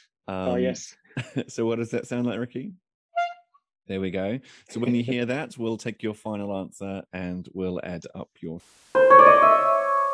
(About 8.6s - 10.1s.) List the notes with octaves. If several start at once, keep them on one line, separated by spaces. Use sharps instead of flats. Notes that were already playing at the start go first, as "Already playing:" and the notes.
C5
C#5
D5
D#5
E5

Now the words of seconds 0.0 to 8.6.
um, oh yes. so what does that sound like ricky? There we go. So when you hear that we'll take your final answer and we'll add up your